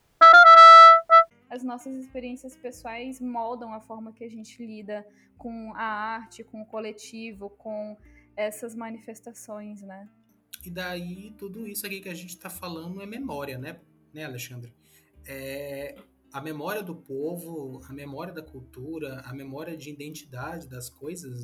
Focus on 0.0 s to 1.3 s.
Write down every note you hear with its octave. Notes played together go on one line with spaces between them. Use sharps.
E5
F5
E5
E5
E5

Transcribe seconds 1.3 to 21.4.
as nossas experiências pessoais moldam a forma que a gente lida com a arte, com o coletivo, com essas manifestações, né? E daí tudo isso aqui que a gente está falando é memória, né, né Alexandre? É, a memória do povo, a memória da cultura, a memória de identidade das coisas,